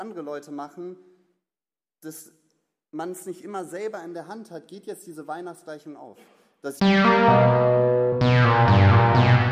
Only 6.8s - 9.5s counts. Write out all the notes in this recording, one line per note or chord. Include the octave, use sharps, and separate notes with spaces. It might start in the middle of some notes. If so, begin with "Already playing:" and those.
G3
A#3
B2
B2
A#2
G2
A#2
B2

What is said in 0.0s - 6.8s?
andere Leute machen, dass man es nicht immer selber in der Hand hat, geht jetzt diese Weihnachtsgleichung auf. Dass